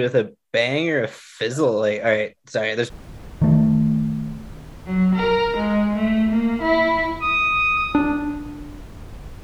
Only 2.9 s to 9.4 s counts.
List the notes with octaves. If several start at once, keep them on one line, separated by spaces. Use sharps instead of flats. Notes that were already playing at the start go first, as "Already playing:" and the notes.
D#3 A3
F#3
A#4
G#3
A3
A#3
E4
D#6
D4